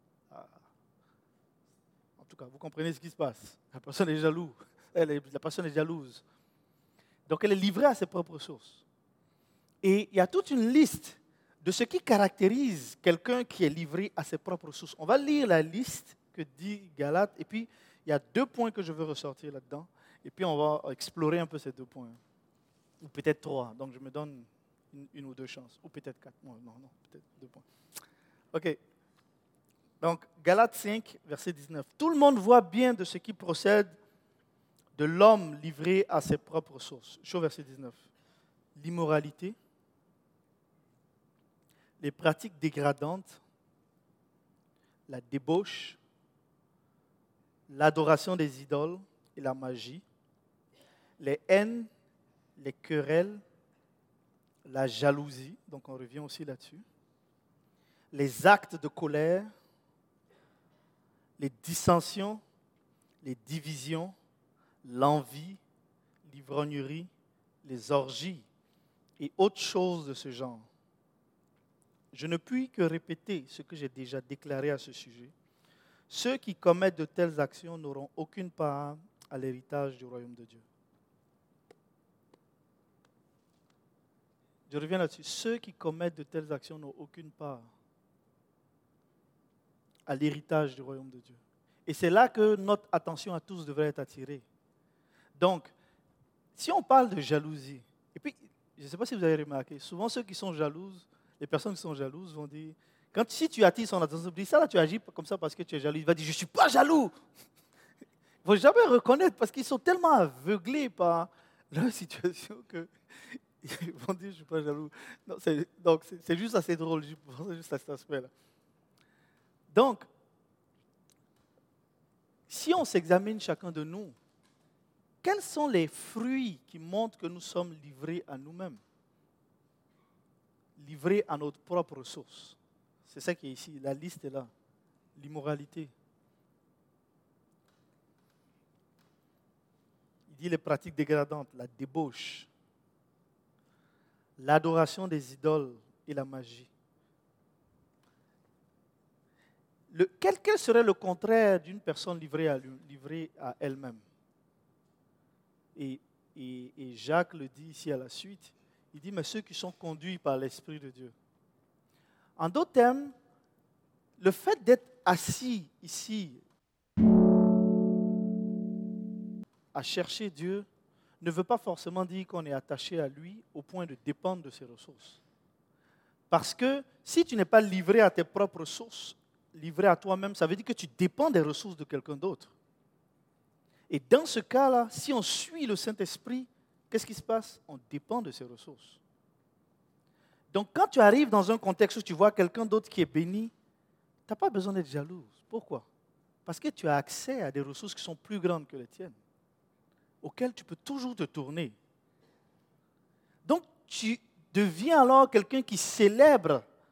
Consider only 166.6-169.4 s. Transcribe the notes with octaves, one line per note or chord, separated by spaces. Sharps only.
F#3 A3 D4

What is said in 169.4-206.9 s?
à chercher Dieu ne veut pas forcément dire qu'on est attaché à lui au point de dépendre de ses ressources. Parce que si tu n'es pas livré à tes propres ressources, livré à toi-même, ça veut dire que tu dépends des ressources de quelqu'un d'autre. Et dans ce cas-là, si on suit le Saint-Esprit, qu'est-ce qui se passe? On dépend de ses ressources. Donc quand tu arrives dans un contexte où tu vois quelqu'un d'autre qui est béni, tu n'as pas besoin d'être jalouse. Pourquoi? Parce que tu as accès à des ressources qui sont plus grandes que les tiennes, auxquelles tu peux toujours te tourner. Donc tu deviens alors quelqu'un qui célèbre